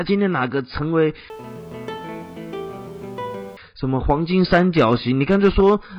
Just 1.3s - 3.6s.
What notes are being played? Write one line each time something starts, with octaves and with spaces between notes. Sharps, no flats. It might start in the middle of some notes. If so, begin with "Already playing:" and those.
Already playing: A4
B2 A3
E2
B2 A3
F2 A4
E3 A3
F2
E3 A3
E2 G4
B2 G3
E2
B2 G3
A2 B4
G3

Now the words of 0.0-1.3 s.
今天哪个成为